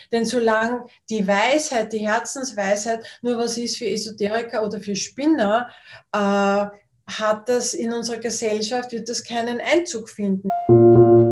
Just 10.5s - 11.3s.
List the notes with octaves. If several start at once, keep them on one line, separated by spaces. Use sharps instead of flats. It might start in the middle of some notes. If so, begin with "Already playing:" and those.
Already playing: F5
A#2
A#2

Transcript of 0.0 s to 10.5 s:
Denn solange die Weisheit, die Herzensweisheit nur was ist für Esoteriker oder für Spinner, äh, hat das in unserer Gesellschaft, wird das keinen Einzug finden.